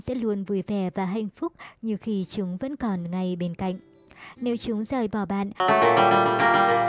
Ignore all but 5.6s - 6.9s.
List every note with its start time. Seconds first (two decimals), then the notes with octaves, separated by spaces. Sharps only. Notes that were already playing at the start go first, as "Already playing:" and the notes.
Already playing: F#3
5.68 A3
5.82 A#2
5.97 G3
6.11 G3
6.26 G3
6.39 A#2 A#3
6.54 G3
6.69 A#2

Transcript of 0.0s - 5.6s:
sẽ luôn vui vẻ và hạnh phúc như khi chúng vẫn còn ngay bên cạnh. Nếu chúng rời bỏ bạn